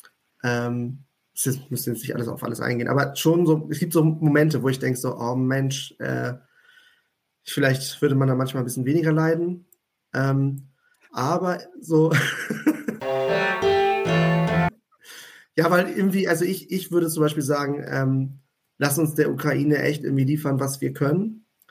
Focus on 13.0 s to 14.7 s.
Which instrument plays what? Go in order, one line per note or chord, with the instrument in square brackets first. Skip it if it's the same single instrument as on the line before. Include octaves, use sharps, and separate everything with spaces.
[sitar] C3
F#3 G3 A3
[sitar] A3 [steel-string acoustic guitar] G4
[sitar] B2 A3 [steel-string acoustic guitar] E3 F4 C#5
[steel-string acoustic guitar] E2 [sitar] F3 A3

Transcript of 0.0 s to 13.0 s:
Ähm, das müssen jetzt nicht alles auf alles eingehen, aber schon so, es gibt so Momente, wo ich denke so, oh Mensch, äh, vielleicht würde man da manchmal ein bisschen weniger leiden. Ähm, aber so,